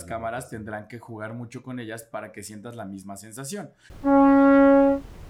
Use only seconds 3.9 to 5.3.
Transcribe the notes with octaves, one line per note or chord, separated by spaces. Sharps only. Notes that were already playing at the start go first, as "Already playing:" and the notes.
C#4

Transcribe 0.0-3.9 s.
cámaras tendrán que jugar mucho con ellas para que sientas la misma sensación.